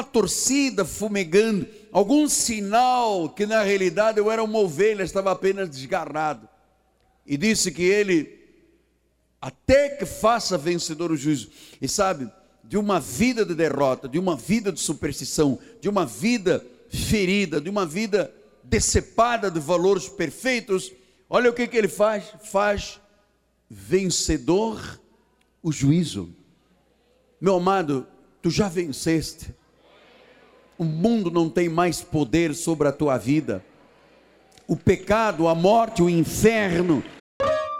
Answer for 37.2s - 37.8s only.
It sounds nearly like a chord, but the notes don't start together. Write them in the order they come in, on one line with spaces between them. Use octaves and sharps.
C#5 D6 D#5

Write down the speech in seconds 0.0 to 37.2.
torcida fumegando, algum sinal que na realidade eu era uma ovelha, estava apenas desgarrado. E disse que ele, até que faça vencedor o juízo, e sabe, de uma vida de derrota, de uma vida de superstição, de uma vida ferida, de uma vida decepada de valores perfeitos, olha o que, que ele faz: faz vencedor o juízo. Meu amado, Tu já venceste. O mundo não tem mais poder sobre a tua vida. O pecado, a morte, o inferno